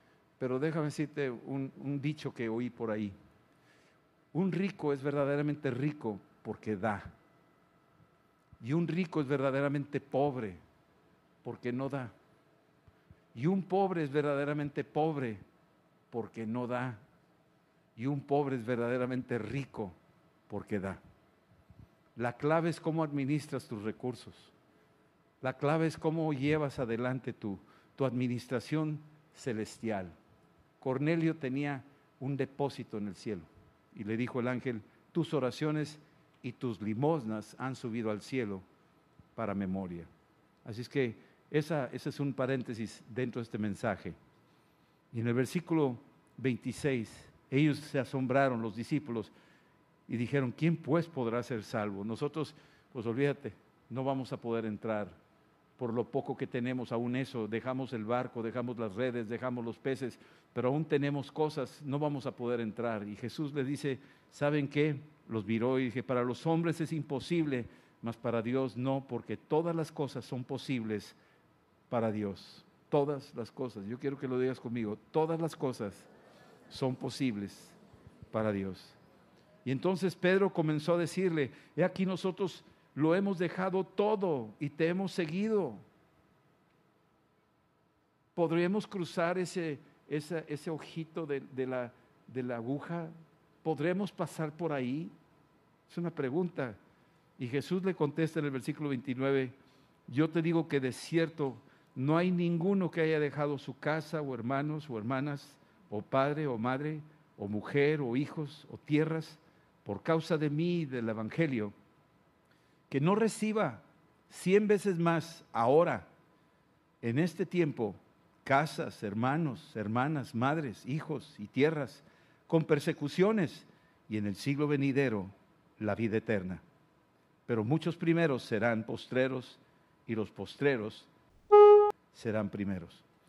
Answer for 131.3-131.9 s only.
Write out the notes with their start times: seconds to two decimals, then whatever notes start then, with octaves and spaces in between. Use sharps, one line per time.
131.52 G#4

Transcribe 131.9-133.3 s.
serán primeros.